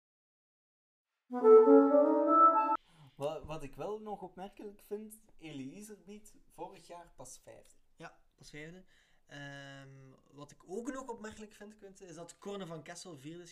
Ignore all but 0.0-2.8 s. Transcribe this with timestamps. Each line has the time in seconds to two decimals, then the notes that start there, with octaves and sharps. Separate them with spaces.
1.30 B3
1.42 A4
1.65 C#4
1.89 D4
2.03 D#4
2.25 E4
2.54 A5